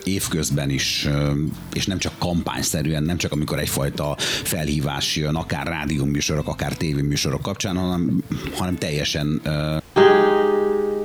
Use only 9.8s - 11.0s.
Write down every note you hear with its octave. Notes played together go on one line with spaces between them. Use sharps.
G#3 D#4 G4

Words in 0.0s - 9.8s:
évközben is, és nem csak kampányszerűen, nem csak amikor egyfajta felhívás jön, akár rádióműsorok, akár tévéműsorok kapcsán, hanem, hanem teljesen